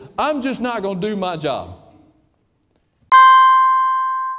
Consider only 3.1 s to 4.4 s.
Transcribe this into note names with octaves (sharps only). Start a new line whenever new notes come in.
C6 G6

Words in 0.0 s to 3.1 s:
I'm just not going to do my job.